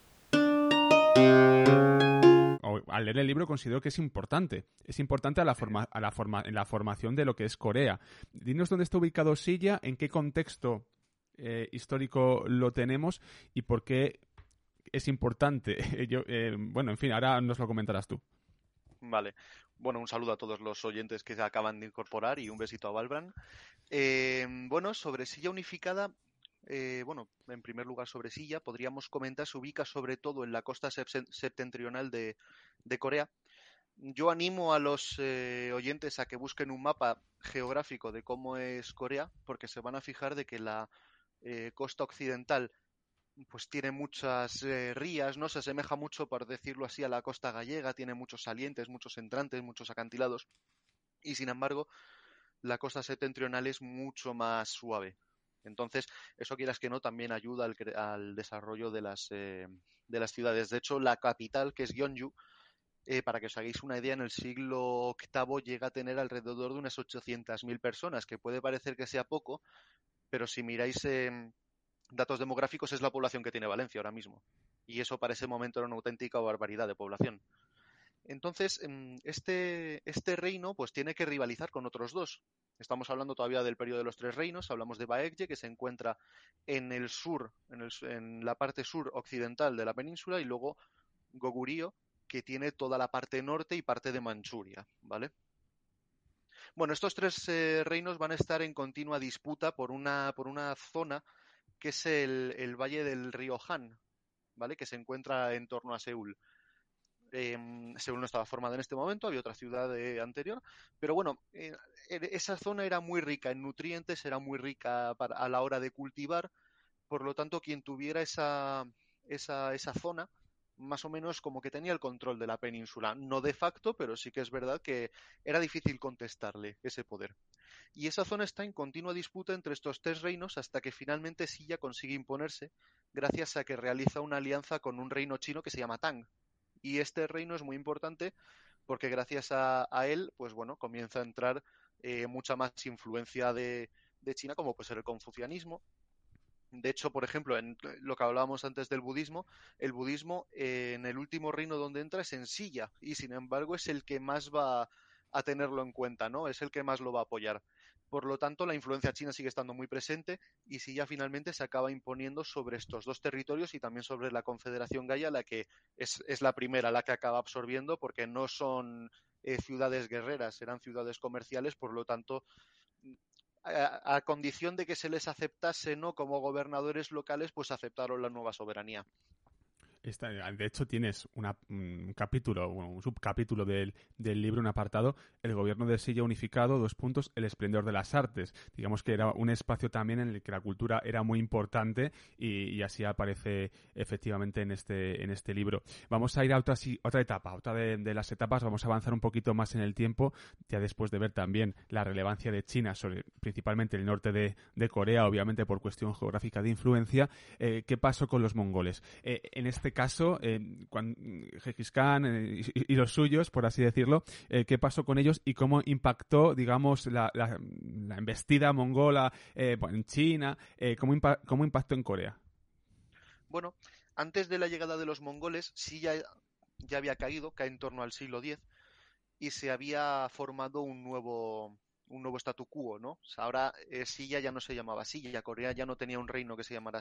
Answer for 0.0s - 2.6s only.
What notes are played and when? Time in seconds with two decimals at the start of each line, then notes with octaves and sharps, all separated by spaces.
0.33 D4
0.71 A#5
0.91 D#5
1.16 C3
1.66 C#3
2.00 G#5
2.23 F4